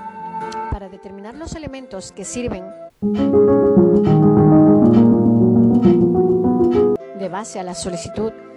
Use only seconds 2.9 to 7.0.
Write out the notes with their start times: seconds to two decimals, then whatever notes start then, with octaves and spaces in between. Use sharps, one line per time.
3.02 G#3
3.18 C#4
3.33 G#4
3.48 C#4
3.63 G#4
3.76 F3
3.92 G#3
4.07 D#3
4.22 G#3
4.37 D#3
4.52 D#4
4.66 G#3
4.82 A#2
4.96 A#3
5.11 A#2
5.25 A#2
5.40 F#3
5.56 A#3
5.71 B3
5.85 F3
6.01 F3
6.15 F#4
6.29 F#4
6.44 B3
6.59 F4
6.75 G#4